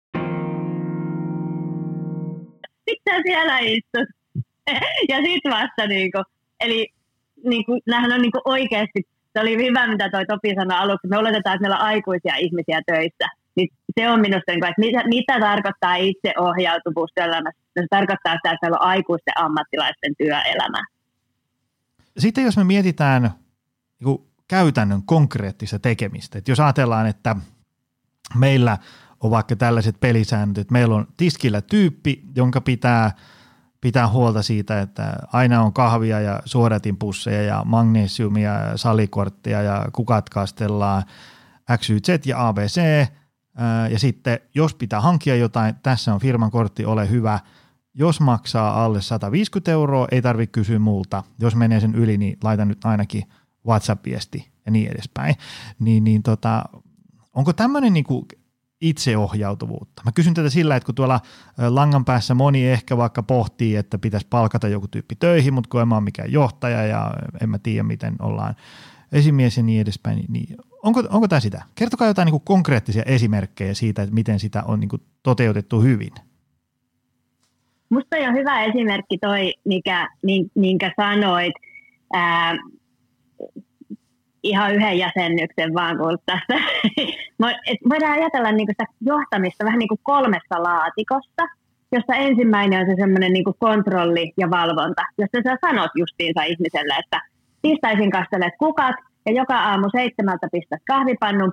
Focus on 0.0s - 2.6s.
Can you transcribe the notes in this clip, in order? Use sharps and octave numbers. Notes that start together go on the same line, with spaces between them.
D#3 F3 A#3 C4 D#4